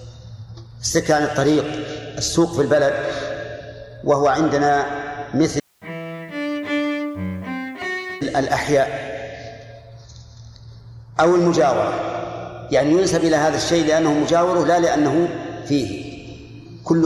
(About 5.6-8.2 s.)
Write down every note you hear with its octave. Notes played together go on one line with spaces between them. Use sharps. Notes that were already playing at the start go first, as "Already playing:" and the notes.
E3
D4
D4
F#2
C4
F#4